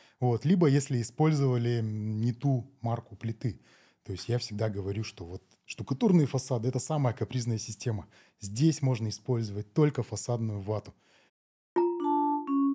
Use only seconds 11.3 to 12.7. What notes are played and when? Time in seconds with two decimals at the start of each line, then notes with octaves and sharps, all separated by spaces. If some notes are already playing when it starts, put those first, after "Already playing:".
11.76 F4 A#5
12.00 D4 A5
12.47 C#4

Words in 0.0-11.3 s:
Вот. Либо если использовали не ту марку плиты. То есть я всегда говорю, что вот штукатурные фасады— это самая капризная система. Здесь можно использовать только фасадную вату.